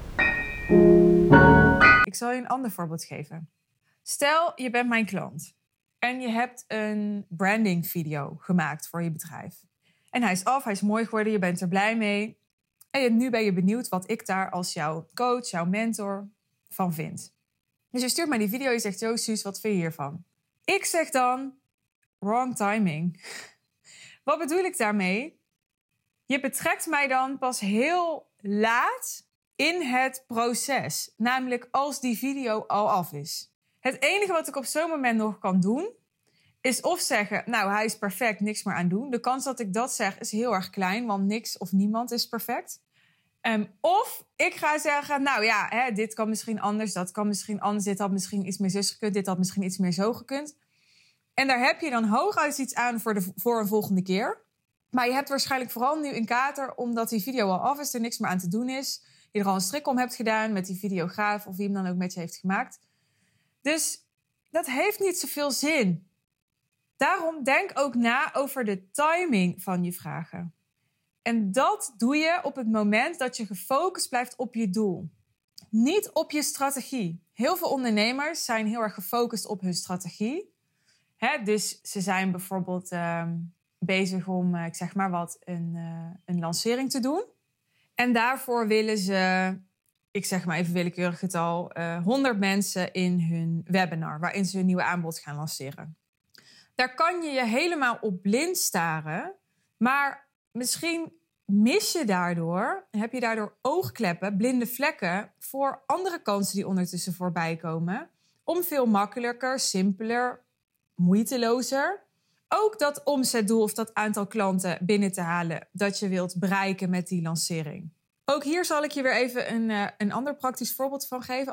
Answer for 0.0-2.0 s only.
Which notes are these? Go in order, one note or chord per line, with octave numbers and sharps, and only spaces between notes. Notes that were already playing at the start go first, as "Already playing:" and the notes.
A#6 D7 D#7
F3 G#3
D#1 A3 C#4 C#5 A#5 F#6
D#6 F#6 B6 C7 D7 D#7